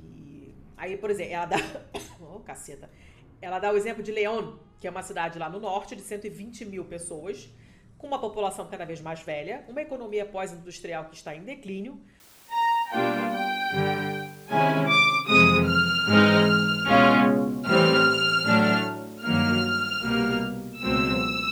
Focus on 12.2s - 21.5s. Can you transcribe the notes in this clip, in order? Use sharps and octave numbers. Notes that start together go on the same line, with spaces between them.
A#5
B2 G3 A#3 D4 F4 G5
G5
G2 D3 G3
C3 D#3 G#3 C#4 E4 G#5
D6
F2 C3 E3 G#3 D#6
F6
G#2 E3 G#3 C4 D#4
C#2 B2 G#3 C#4 F4
A2 E3 G3 C4 F6
A2 F#3 A3 D4
G2 D#3 F#3 A#3 F6
C2 B2 G3 A#3
C#2 B2 F#3 A3 C4 E6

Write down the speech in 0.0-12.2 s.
E, aí, por exemplo, ela dá... oh, caceta. Ela dá o exemplo de León, que é uma cidade lá no norte de 120 mil pessoas, com uma população cada vez mais velha, uma economia pós-industrial que está em declínio,